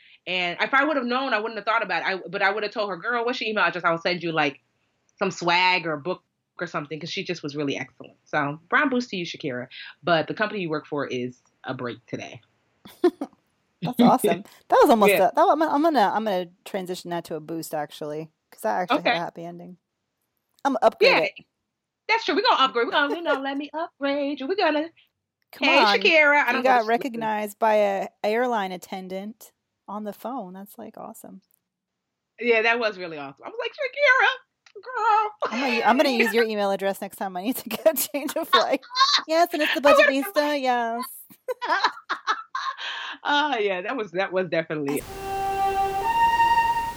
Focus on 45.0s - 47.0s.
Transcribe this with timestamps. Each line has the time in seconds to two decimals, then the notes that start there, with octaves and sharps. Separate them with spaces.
45.12 G4
46.04 A#5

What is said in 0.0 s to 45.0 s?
And if I would have known, I wouldn't have thought about it. I, but I would have told her, girl, what's your email address? I will send you like some swag or a book or something because she just was really excellent. So brown boost to you, Shakira. But the company you work for is a break today. That's awesome. That was almost Yeah. a, that. I'm, I'm gonna I'm gonna transition that to a boost actually because that actually had a happy ending. I'm upgrade Yeah, it. that's true. We're gonna upgrade. We're gonna, you know, let me upgrade you. We're gonna. Come hey, on, Shakira. I you got recognized by a airline attendant on the phone. That's like awesome. Yeah, that was really awesome. I was like, Shakira, girl. I'm gonna, I'm gonna use your email address next time I need to get a change of flight. Yes, and it's the budgetnista. Yes, Oh yeah, that was that was definitely.